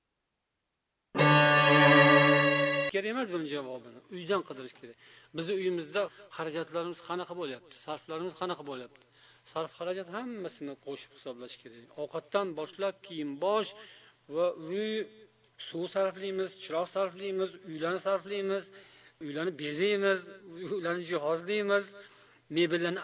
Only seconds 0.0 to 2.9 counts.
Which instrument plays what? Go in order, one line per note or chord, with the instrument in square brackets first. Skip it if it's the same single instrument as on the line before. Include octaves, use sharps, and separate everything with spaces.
[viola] D3 [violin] C#5 B6